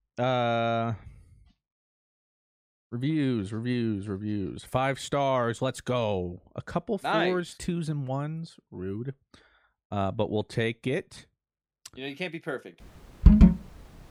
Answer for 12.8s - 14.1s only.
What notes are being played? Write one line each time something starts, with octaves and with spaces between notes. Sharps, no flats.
G#3
F#3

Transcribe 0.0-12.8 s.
Uh, reviews, reviews, reviews. Five stars. Let's go. A couple Nice. fours, twos, and ones. Rude. Uh, but we'll take it. You know, you can't be perfect,